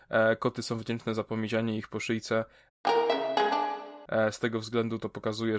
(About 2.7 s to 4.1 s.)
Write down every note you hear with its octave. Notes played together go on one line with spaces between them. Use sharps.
E3 G4 A#4
C#3 E5
G#3 G#4
D4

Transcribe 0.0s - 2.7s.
E, koty są wdzięczne za pomiedzianie ich po szyjce.